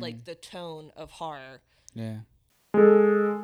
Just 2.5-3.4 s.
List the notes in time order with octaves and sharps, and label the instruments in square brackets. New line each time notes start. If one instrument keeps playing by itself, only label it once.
[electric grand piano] G#3 A4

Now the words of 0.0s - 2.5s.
like the tone of horror Yeah.